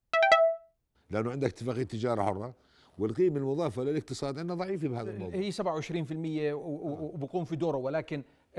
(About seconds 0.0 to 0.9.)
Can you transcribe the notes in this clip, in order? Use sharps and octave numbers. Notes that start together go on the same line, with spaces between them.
E5
G5
E5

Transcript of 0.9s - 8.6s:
لأنه عندك اتفاقية تجارة حرة والقيمة المضافة للاقتصاد عندنا ضعيفة بهذا الموضوع. هي 27% و- و- وبقوم في دوره ولكن